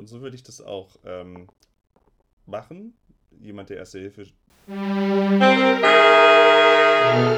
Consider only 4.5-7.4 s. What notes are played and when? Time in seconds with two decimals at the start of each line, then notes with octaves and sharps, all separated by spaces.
4.66 G3
5.41 C4 A#4
5.83 D#3 G#4 E5
6.97 B2 A4 F6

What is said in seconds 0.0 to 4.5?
Und so würde ich das auch ähm, machen. Jemand, der Erste Hilfe